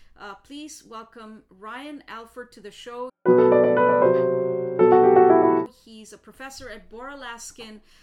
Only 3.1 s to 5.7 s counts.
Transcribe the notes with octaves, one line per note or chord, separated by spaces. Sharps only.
B2 F#3 B4
A4
D5
D5
B4
D5
C3 F#3 C5
B2 F#3 A4
F#4
G4
F#4
E4
E4